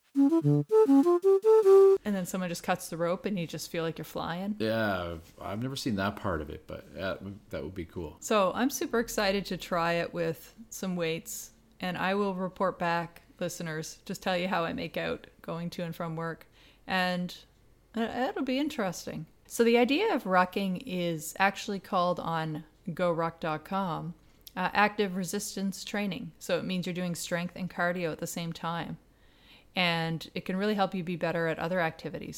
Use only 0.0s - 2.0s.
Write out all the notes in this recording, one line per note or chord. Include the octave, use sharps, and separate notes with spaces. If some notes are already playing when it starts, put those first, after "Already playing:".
C#4
E4
D3
A4
C#4
F4
G4
A4
G4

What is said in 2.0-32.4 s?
And then someone just cuts the rope and you just feel like you're flying. Yeah, I've, I've never seen that part of it, but that, that would be cool. So I'm super excited to try it with some weights, and I will report back, listeners, just tell you how I make out going to and from work, and uh, it'll be interesting. So the idea of rucking is actually called on GoRuck.com uh, active resistance training. So it means you're doing strength and cardio at the same time. and it can really help you be better at other activities.